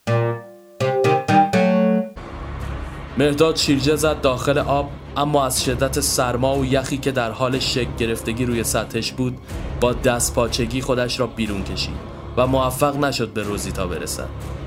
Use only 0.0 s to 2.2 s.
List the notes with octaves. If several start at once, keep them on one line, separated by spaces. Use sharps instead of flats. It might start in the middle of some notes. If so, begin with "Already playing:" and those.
A#2
C3
C3 D#3
D#3 G3
F#3 A3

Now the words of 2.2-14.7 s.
مهرداد شیرجه زد داخل آب اما از شدت سرما و یخی که در حال شک گرفتگی روی سطحش بود با دست پاچگی خودش را بیرون کشید و موفق نشد به روزیتا برسد.